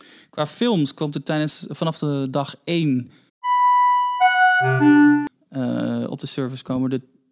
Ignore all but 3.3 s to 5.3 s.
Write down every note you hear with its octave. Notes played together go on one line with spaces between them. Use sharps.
B5
F#5
C3
D4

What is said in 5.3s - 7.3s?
eh, op de service komen de